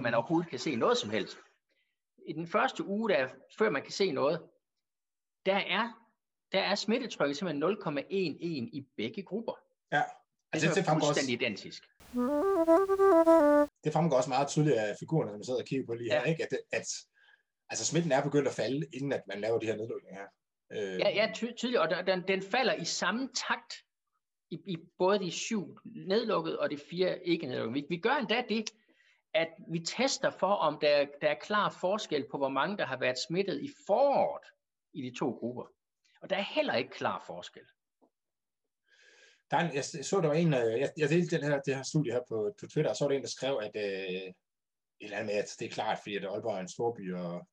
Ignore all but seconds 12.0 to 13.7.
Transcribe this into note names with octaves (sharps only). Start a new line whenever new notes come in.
B3
D4
G4
E4
E4
G4
G4
G4
E4
E4
D4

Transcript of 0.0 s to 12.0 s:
man overhovedet kan se noget som helst. I den første uge, der, før man kan se noget, der er, der er smittetrykket simpelthen 0,11 i begge grupper. Ja, altså det, det er fuldstændig også, identisk.